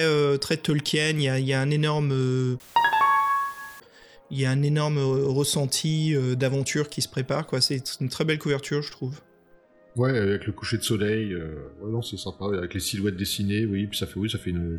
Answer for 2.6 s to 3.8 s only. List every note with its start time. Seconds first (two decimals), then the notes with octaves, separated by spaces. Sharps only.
2.76 A#5
2.84 G#6
2.93 A5
3.01 C#6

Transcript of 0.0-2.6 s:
euh, très Tolkien, il y a, y a un énorme